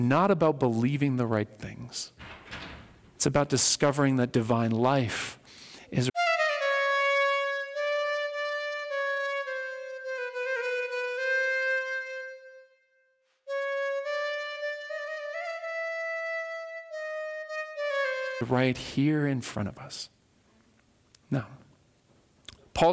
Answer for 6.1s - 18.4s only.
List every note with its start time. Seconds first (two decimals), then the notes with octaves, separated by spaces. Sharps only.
6.16 F5
6.27 E5
6.38 D#5
6.49 D5
6.60 C#5
7.74 D5
8.32 D5
8.90 C#5
9.46 C5
10.04 C5
10.18 B4
10.33 B4
10.46 C5
10.56 A#4
10.61 B4
10.90 B4
11.18 C5
13.47 C#5
14.04 D5
14.62 D5
14.90 D#5
14.98 D5
15.08 D#5
15.19 D5
15.34 E5
15.41 F5
15.47 E5
15.62 E5
16.91 D#5
17.48 D#5
17.76 D5
17.90 C#5
18.05 C5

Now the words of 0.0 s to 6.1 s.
not about believing the right things. It's about discovering that divine life is